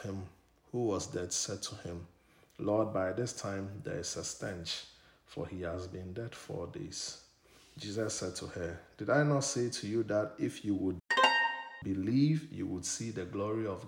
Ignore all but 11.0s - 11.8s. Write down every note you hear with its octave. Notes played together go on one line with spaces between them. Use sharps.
A#5
C5
A#5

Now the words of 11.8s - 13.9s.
believe, you would see the glory of